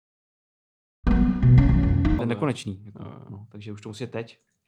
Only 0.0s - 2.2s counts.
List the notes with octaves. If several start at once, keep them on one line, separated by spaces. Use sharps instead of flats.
F#3 B3
B2
C#4
E3
F2
D#4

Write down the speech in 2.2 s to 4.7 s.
ten ne? nekonečný. Jako, no, takže už to musí teď.